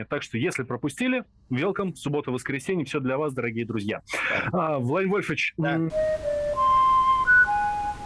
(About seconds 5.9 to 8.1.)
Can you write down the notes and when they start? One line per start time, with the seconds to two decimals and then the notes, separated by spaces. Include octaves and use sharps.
5.92 D#5
6.23 D5
6.55 C6
7.27 F#6
7.46 G#5